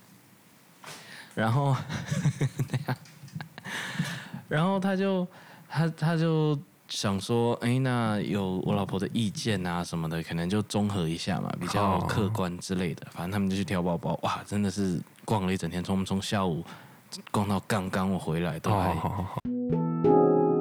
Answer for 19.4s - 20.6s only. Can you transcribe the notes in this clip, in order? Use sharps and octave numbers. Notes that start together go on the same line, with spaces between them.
B3
E3 A4
C4 C#4 D#4 F#4 G#4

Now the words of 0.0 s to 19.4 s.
然后，然后他就他他就想说，哎，那有我老婆的意见啊什么的，可能就综合一下嘛，比较客观之类的。反正他们就去挑包包，哇，真的是逛了一整天，从从下午逛到刚刚我回来都还，